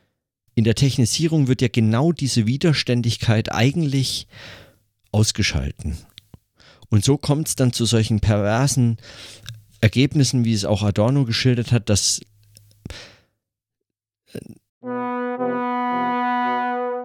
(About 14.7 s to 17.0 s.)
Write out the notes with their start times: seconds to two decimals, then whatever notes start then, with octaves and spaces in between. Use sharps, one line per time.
14.84 B2 B3
15.37 C3 F3 B3
15.90 C3 F3
16.44 B2